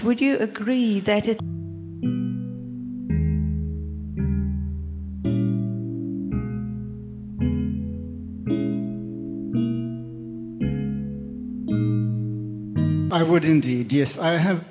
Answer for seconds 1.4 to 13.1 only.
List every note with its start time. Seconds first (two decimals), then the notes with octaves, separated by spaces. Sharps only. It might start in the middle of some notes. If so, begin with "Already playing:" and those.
Already playing: G2 E3 E4
2.03 B2 G3 B3
3.10 D#2 D#3 G#3
4.17 D#2 C#3 G3
5.25 A#2 G3 C#4 E4
6.32 C#2 B2 G#3
7.39 E2 C#3 G#3 B3
8.46 B2 G#3 C#4 E4
9.53 B2 A#3 E4
10.61 C#2 C#3 G#3 B3
11.68 A#2 G#3 D#4
12.76 G2 D#3 A#3 D#4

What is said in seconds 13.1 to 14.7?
I would indeed, yes. I have.